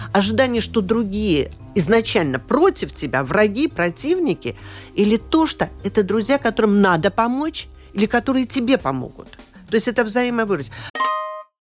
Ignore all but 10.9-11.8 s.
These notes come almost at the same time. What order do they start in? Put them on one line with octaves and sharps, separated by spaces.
D#5 C6 D#6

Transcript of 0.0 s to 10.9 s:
Ожидание, что другие изначально против тебя, враги, противники, или то, что это друзья, которым надо помочь, или которые тебе помогут. То есть это взаимовыручка.